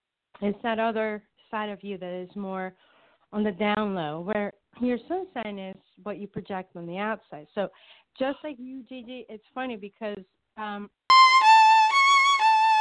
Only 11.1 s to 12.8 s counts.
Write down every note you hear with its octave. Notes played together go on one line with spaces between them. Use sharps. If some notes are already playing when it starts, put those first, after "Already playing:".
Already playing: C6
A5
C#6
A5